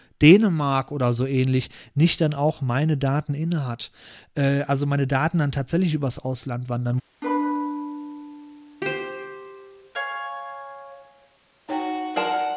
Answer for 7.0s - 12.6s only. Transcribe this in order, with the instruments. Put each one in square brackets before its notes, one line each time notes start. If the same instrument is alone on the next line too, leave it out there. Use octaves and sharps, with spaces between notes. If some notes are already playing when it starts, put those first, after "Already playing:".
[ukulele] D4 B4 B5
[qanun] G4 C5
[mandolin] C#5 F5 G#5
[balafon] D#4 C#5 G5 [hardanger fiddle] F#4
[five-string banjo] G#4 A#4 A5 [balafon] D5 C6 [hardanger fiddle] F#5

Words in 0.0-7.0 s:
Dänemark oder so ähnlich nicht dann auch meine Daten inne hat. Äh, also meine Daten dann tatsächlich übers Ausland wandern.